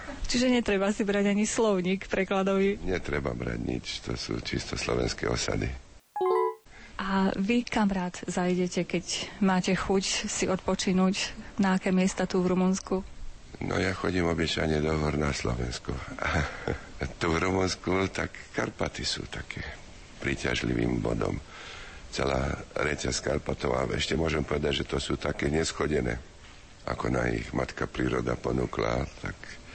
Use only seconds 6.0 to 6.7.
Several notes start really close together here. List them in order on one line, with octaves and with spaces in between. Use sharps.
G#5 F#4 C6 A4 B5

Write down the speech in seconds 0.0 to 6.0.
Čiže netreba si brať ani slovník prekladový? Netreba brať nič, to sú čisto slovenské osady.